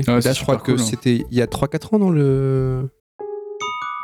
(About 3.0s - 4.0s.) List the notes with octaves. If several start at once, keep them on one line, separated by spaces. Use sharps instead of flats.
G4 G#4 G#5
B5 D#6 C#7
D6 F#6